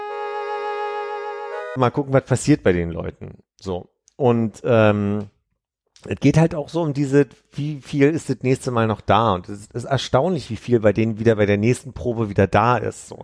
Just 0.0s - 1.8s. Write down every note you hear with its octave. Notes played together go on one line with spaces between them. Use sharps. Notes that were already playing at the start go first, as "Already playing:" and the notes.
Already playing: G#4
A#4 C#5
B4 D#5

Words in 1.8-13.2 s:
mal gucken, was passiert bei den Leuten. So und ähm, es geht halt auch so um diese, wie viel ist das nächste Mal noch da und es ist erstaunlich, wie viel bei denen wieder bei der nächsten Probe wieder da ist. So